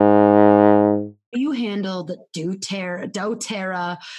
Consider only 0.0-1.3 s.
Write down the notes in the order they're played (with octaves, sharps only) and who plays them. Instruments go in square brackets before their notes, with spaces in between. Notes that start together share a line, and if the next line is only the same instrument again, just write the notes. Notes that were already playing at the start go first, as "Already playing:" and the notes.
Already playing: [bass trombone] G#2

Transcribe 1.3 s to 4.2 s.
do you handle the doTERRA, doTERRA